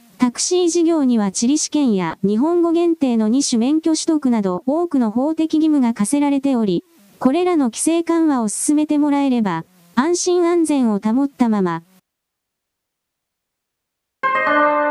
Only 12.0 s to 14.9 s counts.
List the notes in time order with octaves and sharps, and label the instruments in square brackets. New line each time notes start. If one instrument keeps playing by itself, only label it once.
[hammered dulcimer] C5
D#5
D4